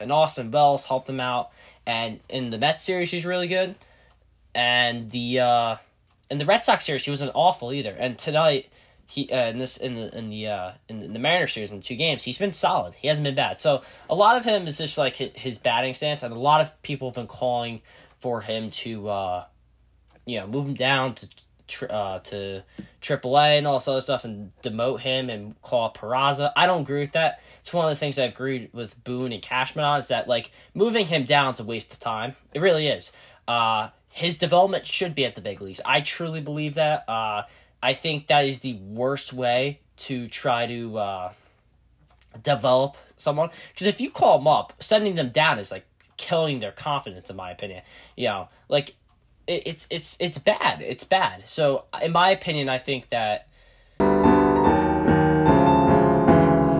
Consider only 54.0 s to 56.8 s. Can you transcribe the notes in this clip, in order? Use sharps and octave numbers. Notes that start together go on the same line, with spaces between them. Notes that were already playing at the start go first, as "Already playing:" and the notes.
Already playing: D2 D3 G3 B3 A#5
D2 D3 G3 B3 A5
A#5
D#2 D#3 F#3 A5
D#2 D#3 F#3
D2 C#3 F3 G#3 A5
A5
D2 C#3 F3 G#3
D2 C#3 E3 G#3